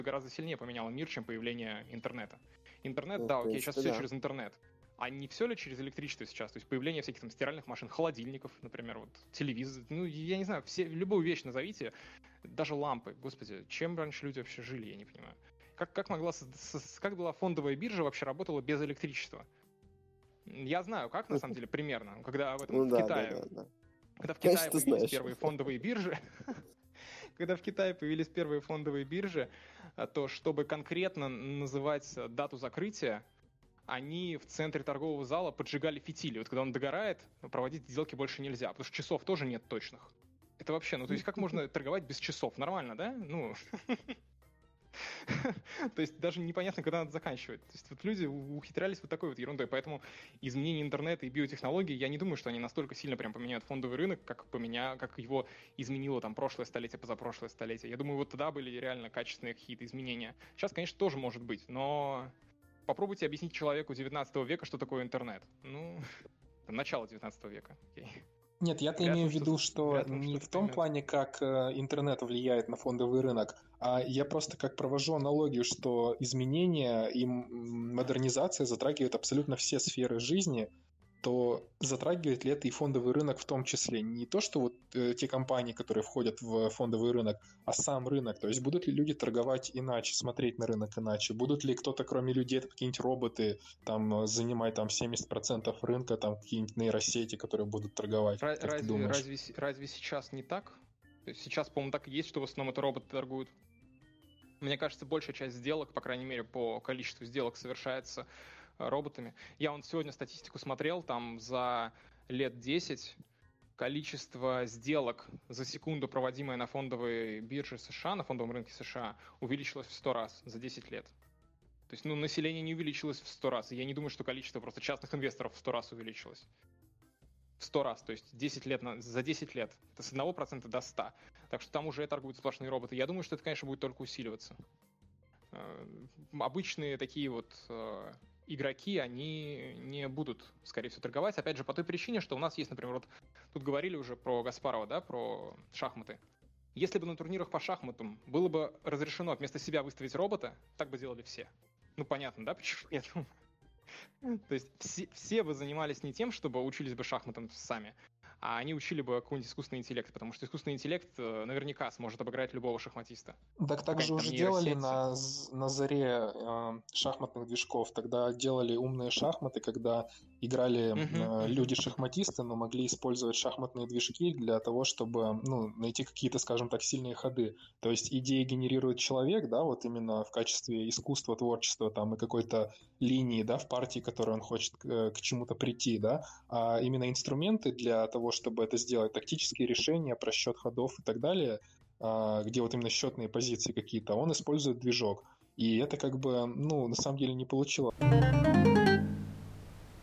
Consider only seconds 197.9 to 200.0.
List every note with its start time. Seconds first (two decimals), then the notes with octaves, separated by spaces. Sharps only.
198.00 C2 C3 D#3 D4
198.11 A#3
198.22 C4
198.33 D4
198.44 G2 D#3 G#3 C4 D#4
198.54 F4
198.65 A#4
198.75 G#4
198.86 G4